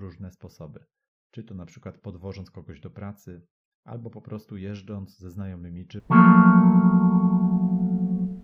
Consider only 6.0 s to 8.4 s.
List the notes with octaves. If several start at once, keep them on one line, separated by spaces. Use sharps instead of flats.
F3 F#3 A3 A#3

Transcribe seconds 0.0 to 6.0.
różne sposoby. Czy to na przykład podwożąc kogoś do pracy, albo po prostu jeżdżąc ze znajomymi czy